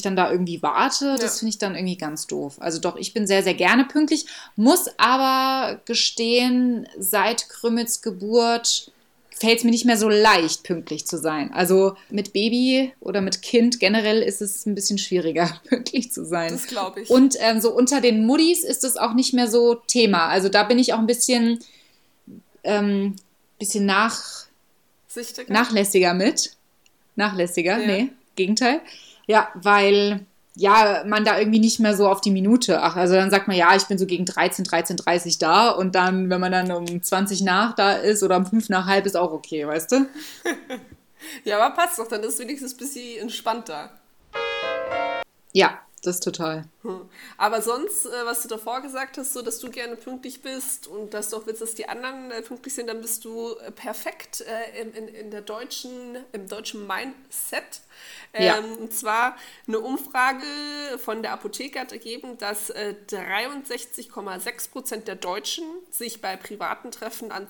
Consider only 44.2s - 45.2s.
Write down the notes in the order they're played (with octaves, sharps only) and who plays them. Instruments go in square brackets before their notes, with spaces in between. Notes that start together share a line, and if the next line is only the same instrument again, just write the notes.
[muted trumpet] G#4 [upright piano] A#4 C#5
[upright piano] C5 E5
E5
[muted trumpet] A#4 [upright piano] C#5 F5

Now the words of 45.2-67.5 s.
Ja, das total. Hm. Aber sonst, äh, was du davor gesagt hast, so dass du gerne pünktlich bist und dass du auch willst, dass die anderen äh, pünktlich sind, dann bist du äh, perfekt in, in, in der deutschen, im deutschen Mindset. Ja. Ähm, und zwar eine Umfrage von der Apotheke hat ergeben, dass 63,6 Prozent der Deutschen sich bei privaten Treffen an